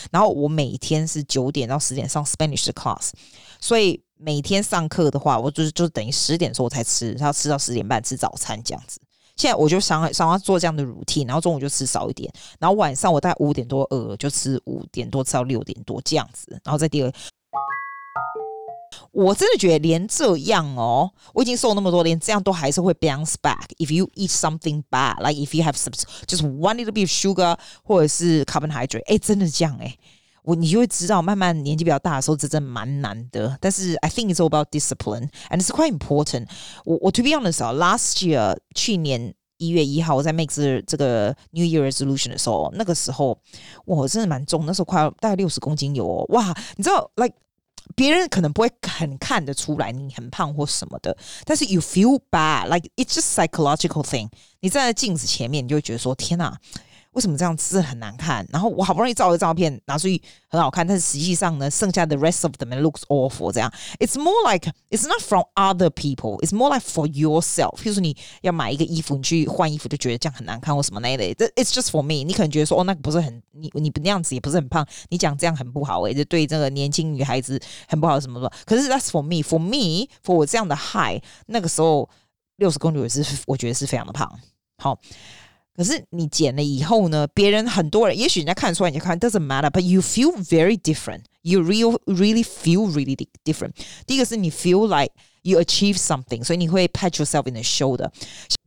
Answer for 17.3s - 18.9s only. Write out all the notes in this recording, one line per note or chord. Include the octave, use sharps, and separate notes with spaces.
F5 G#5 C#6 D#6
C#6 G#6 B6
F5 F#5 A5 A#5 D#6 F6
A4 G5
F5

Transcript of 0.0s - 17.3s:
然后我每天是九点到十点上 Spanish class，所以每天上课的话，我就是就等于十点的时候才吃，然后吃到十点半吃早餐这样子。现在我就想想要做这样的乳 t 然后中午就吃少一点，然后晚上我大概五点多饿了就吃五点多吃到六点多这样子，然后再第二，